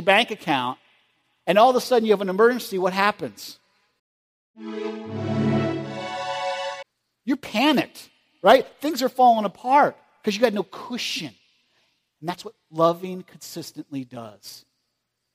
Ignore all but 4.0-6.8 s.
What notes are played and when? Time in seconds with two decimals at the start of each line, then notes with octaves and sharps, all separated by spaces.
4.54 A3 E4 G#4
5.04 G#2 C#3 A3 E4 F#4 E5
5.77 C#5 F#5 A5 B5